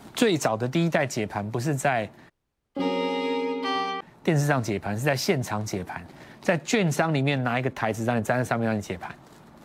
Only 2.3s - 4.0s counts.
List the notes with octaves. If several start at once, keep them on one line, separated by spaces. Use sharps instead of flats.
F#3 C4 C#4 G#4 A#4
G4